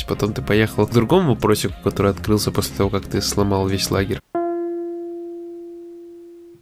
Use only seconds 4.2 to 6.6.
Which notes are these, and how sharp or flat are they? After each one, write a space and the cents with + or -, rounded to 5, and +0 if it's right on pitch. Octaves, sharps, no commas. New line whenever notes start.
F4 -30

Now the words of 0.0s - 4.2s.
Потом ты поехал к другому вопросику, который открылся после того, как ты сломал весь лагерь